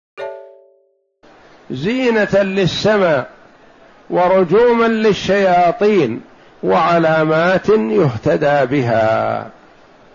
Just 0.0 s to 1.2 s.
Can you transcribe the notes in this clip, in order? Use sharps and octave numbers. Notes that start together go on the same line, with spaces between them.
G4 A4 C#5 D5 E5 A5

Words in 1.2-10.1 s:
زينة للسماء ورجوما للشياطين وعلامات يهتدى بها.